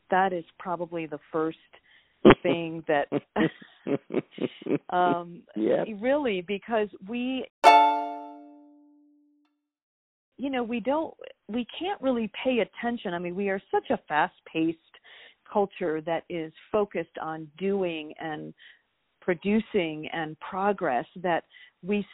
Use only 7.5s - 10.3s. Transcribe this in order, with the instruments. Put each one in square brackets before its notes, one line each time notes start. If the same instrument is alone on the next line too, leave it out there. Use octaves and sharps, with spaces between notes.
[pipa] D4 A4 F5 A5